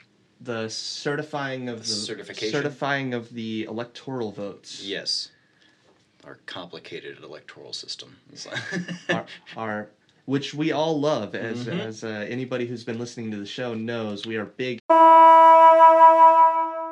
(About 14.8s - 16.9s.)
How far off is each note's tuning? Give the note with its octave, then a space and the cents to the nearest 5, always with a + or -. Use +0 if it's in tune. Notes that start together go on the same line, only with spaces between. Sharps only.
E4 -20